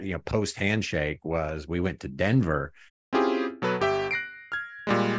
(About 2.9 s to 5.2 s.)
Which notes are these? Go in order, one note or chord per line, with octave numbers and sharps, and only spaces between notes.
C4 C#4 E4 F4 G4 G#4
B2 F#3 A4 B4 B5
G1 G4 E5 G5
F#6 A#6 C7 D7
F6 G#6
A#2 G3 G#3